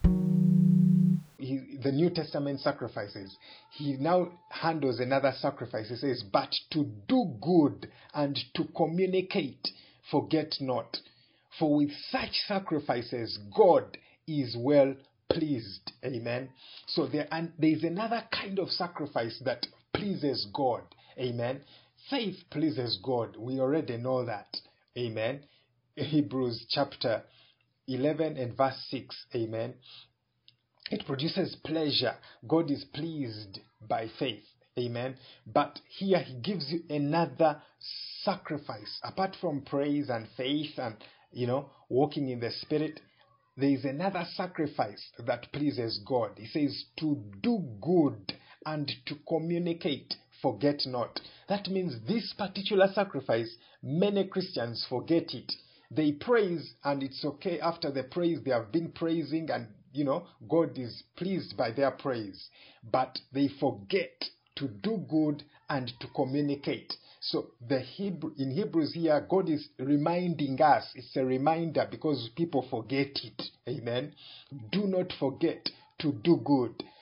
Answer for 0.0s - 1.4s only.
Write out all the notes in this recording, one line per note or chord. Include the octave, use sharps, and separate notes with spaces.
D#3 F#3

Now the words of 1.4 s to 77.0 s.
he, the New Testament sacrifices. He now handles another sacrifice. He says, "But to do good and to communicate, forget not. For with such sacrifices, God is well pleased." Amen. So there, and there is another kind of sacrifice that pleases God. Amen. Faith pleases God. We already know that. Amen. Hebrews chapter 11 and verse 6. Amen. It produces pleasure. God is pleased by faith. Amen. But here he gives you another sacrifice. Apart from praise and faith and, you know, walking in the spirit, there is another sacrifice that pleases God. He says to do good and to communicate forget not. That means this particular sacrifice, many Christians forget it. They praise and it's okay after the praise they have been praising and you know God is pleased by their praise. But they forget to do good and to communicate. So the Hebrew in Hebrews here, God is reminding us. It's a reminder because people forget it. Amen. Do not forget to do good.